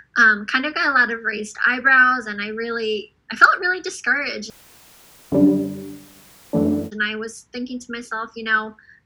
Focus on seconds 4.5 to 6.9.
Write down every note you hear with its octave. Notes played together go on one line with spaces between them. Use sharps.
F#2 D3 G3 D4
F#2 E3 A3 D4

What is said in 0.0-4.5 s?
um, kind of got a lot of raised eyebrows. And I really, I felt really discouraged.